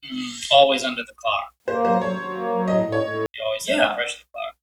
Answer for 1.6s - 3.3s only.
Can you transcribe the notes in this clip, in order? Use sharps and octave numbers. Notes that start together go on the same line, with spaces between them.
A#3 C5
F#3 C5
F#3 C#5
F#3
A#3
F#3
A2 D#5
A2
C#5
A2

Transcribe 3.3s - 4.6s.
You always have Yeah. to pressure the clock.